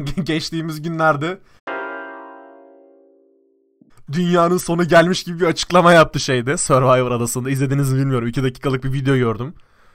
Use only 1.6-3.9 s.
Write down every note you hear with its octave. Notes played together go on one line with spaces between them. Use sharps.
C#4 E4 F4 G4 A#4 C5